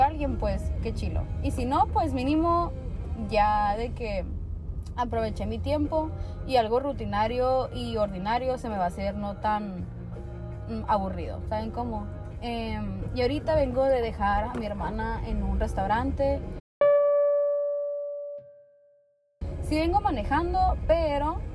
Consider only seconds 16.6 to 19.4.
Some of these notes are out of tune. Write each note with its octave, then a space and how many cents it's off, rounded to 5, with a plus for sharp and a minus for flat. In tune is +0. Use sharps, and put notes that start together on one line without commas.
D5 -30